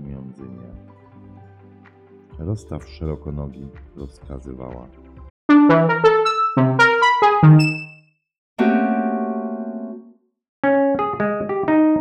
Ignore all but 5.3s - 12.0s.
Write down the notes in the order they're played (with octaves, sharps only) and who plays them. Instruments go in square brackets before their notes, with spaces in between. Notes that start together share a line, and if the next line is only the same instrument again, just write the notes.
[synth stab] D4
E3
A#4
A4
E6
C3
A#4
B5
G#4
D#3
E7
[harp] A3 A#3 C4 C#4 F#4 G4
[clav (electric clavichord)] C#4
G#4
G#3
G4
D#4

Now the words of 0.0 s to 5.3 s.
między nie. Rozstaw szeroko nogi, rozkazywała.